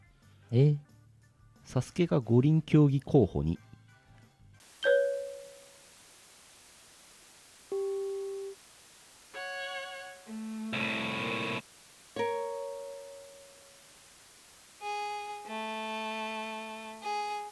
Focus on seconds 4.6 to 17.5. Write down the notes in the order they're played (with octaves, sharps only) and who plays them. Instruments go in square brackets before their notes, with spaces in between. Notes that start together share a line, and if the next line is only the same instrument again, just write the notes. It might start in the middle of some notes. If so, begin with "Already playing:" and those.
[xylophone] B4 C#5 G6 G7
[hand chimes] G4
[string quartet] C#5 F#5 F#6
A3
[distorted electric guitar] C2 A2
[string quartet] A#2
[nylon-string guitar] A#4 C#5
[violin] G#4
A3
G#4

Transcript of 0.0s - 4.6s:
ー。え？サスケが五輪競技候補に